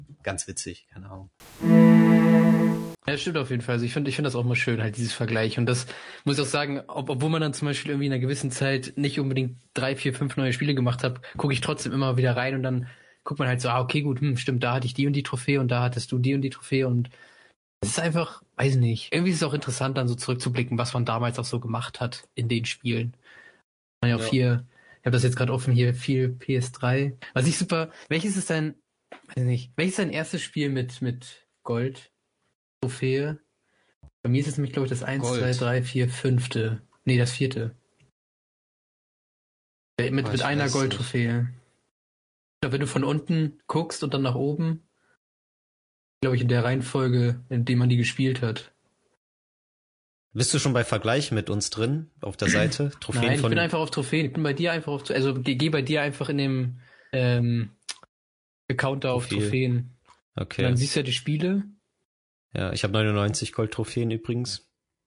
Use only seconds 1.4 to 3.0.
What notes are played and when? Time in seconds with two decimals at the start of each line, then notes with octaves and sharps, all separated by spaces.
1.63 E3 A3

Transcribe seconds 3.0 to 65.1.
Ja, stimmt auf jeden Fall. Also ich finde ich finde das auch mal schön, halt dieses Vergleich. Und das muss ich auch sagen, ob, obwohl man dann zum Beispiel irgendwie in einer gewissen Zeit nicht unbedingt drei, vier, fünf neue Spiele gemacht hat, gucke ich trotzdem immer wieder rein und dann guckt man halt so, ah, okay, gut, hm, stimmt, da hatte ich die und die Trophäe und da hattest du die und die Trophäe und es ist einfach, weiß nicht, irgendwie ist es auch interessant, dann so zurückzublicken, was man damals auch so gemacht hat in den Spielen. Man ja auch ja. hier, ich habe das jetzt gerade offen hier, viel PS3. Was ich super, welches ist dein, weiß nicht, welches ist dein erstes Spiel mit, mit Gold? Trophäe? Bei mir ist es nämlich, glaube ich, das 1, Gold. 2, 3, 4, 5. Nee, das vierte. Mit, mit einer Goldtrophäe. Wenn du von unten guckst und dann nach oben, glaube ich, in der Reihenfolge, in der man die gespielt hat. Bist du schon bei Vergleich mit uns drin auf der Seite? Trophäen Nein, ich bin einfach auf Trophäen. Ich bin bei dir einfach auf, also geh, geh bei dir einfach in dem ähm, Account da auf Trophäen. Okay. Und dann siehst du ja die Spiele. Ja, ich habe 99 Gold-Trophäen übrigens.